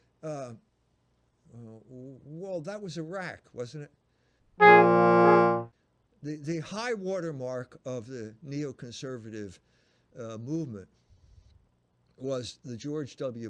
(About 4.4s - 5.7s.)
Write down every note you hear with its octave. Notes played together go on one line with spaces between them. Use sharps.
A#2 F3 G#4
G#4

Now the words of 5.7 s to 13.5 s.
The, the high watermark of the neoconservative uh, movement was the George W.